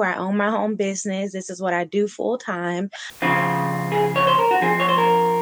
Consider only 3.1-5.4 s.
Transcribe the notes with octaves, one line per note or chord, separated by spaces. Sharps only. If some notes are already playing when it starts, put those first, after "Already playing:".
C#3 F3 C4 F4
G#4
C#5
C5
A#4
F#4
F3 C4 G#4
C#5
C5
A#4